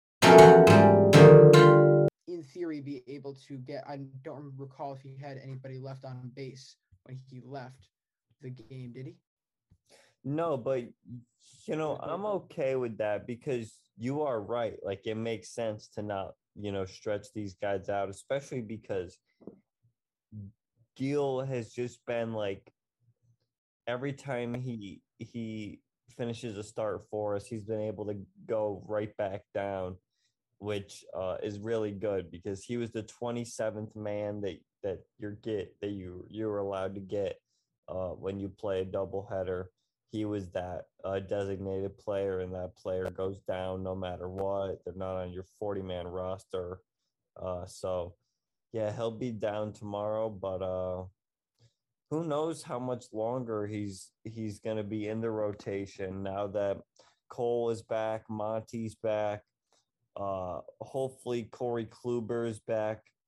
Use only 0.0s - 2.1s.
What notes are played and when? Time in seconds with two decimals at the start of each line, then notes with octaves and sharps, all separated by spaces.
0.22 B2 F3 F#3 A3 C#4 A#4
0.38 E2 F3 F#5
0.67 G#2 G3
1.13 D3 D#3 F3 A#3
1.53 G3 F4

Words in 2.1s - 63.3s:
in theory, be able to get. I don't recall if he had anybody left on base when he left the game, did he? No, but you know, I'm okay with that because you are right. Like it makes sense to not, you know, stretch these guys out, especially because Gil has just been like every time he he finishes a start for us, he's been able to go right back down, which uh, is really good because he was the 27th man that that you get that you you were allowed to get uh, when you play a doubleheader. He was that uh, designated player, and that player goes down no matter what. They're not on your 40 man roster. Uh, so, yeah, he'll be down tomorrow, but uh, who knows how much longer he's he's going to be in the rotation now that Cole is back, Monty's back. Uh, hopefully Corey Kluber is back